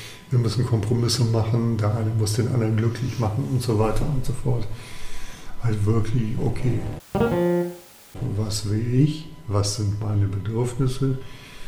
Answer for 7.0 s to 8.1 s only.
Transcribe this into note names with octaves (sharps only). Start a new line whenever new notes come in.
G3
A#3
C#4
F3